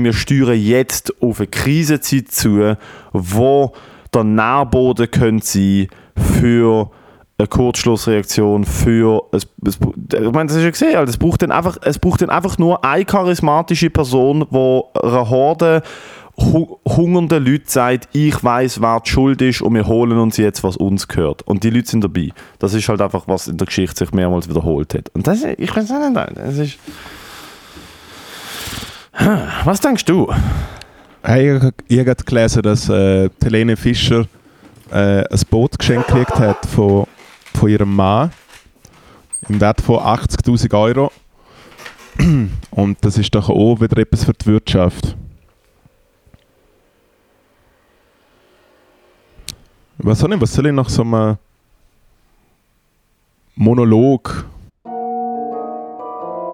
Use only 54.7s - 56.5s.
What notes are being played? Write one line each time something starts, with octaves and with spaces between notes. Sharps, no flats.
A#3 F#4 A#4 F#5
D3
D#4 G#4 A#4 C#5
B4 D5
F3 E4 D#5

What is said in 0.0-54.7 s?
wir steuern jetzt auf eine Krisenzeit zu, wo der Nährboden könnte sein für eine Kurzschlussreaktion für es, es, ich meine, das ist ja gesehen, also es braucht dann einfach es braucht dann einfach nur eine charismatische Person, die einer Horde hu hungernde Leute sagt, ich weiß, wer die schuld ist und wir holen uns jetzt, was uns gehört. Und die Leute sind dabei. Das ist halt einfach, was in der Geschichte sich mehrmals wiederholt hat. Und das, ich weiß auch nicht, das ist... Was denkst du? Ich ich habe gelesen, dass äh, Helene Fischer äh, ein Boot geschenkt hat von, von ihrem Mann im Wert von 80'000 Euro. Und das ist doch auch wieder etwas für die Wirtschaft. Was soll ich, was soll ich nach so einem Monolog